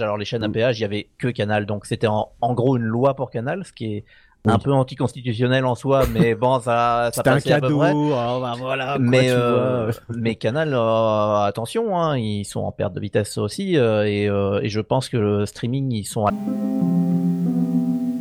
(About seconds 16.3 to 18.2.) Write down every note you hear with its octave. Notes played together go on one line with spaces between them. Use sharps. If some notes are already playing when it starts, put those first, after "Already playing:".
Already playing: C3 G#3
C4
F3
F3
B3